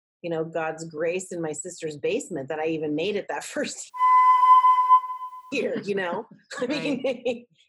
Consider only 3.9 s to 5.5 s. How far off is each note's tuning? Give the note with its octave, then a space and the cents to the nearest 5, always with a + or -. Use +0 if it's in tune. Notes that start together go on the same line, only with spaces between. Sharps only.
B5 +40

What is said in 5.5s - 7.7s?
year you know i mean